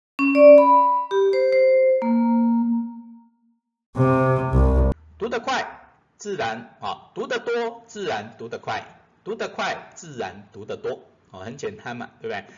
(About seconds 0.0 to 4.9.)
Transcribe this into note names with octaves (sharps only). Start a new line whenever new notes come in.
C#4
D5
B5
G4
C5
C5
A#3
C3
C2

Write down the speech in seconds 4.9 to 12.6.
读得快自然啊，读得多自然读得快，读得快自然读得多，哦，很简单嘛，对不对？